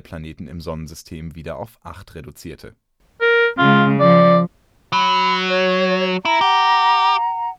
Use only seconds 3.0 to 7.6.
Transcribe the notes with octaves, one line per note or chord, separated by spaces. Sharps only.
A#4
C#3 G#3 F4
F3 D5
F#3 B5
C#5
E4 A#5
G4 F#5